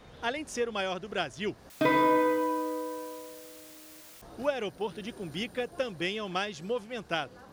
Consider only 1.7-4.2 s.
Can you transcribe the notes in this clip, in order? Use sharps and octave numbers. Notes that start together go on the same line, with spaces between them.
D#4 B4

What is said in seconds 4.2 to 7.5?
o aeroporto de Cumbica também é o mais movimentado.